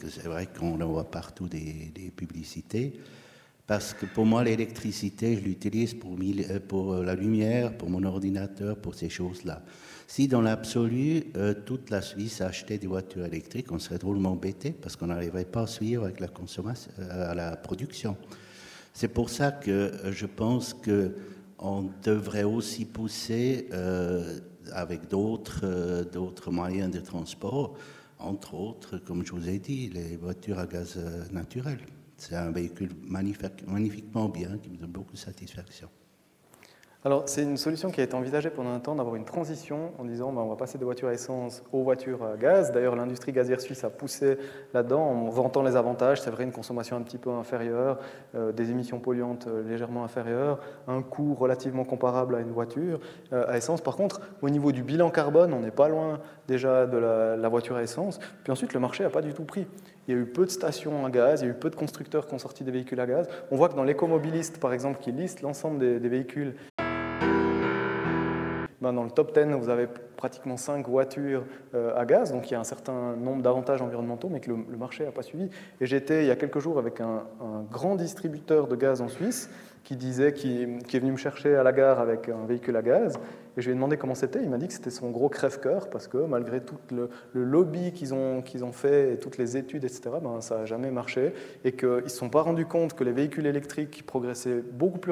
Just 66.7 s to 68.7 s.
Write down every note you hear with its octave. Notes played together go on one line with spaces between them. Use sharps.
E1 E4
E2 E3 G3 A#4
E1 A#4
E2 E3 G3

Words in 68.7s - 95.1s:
ben dans le top 10, vous avez pratiquement 5 voitures euh, à gaz, donc il y a un certain nombre d'avantages environnementaux, mais que le, marché n'a pas suivi. Et j'étais il y a quelques jours avec un, grand distributeur de gaz en Suisse qui disait, qui, est venu me chercher à la gare avec un véhicule à gaz. Et je lui ai demandé comment c'était. Il m'a dit que c'était son gros crève-cœur parce que malgré tout le, lobby qu'ils ont, ont fait et toutes les études, etc., ben, ça n'a jamais marché. Et qu'ils ne se sont pas rendus compte que les véhicules électriques progressaient beaucoup plus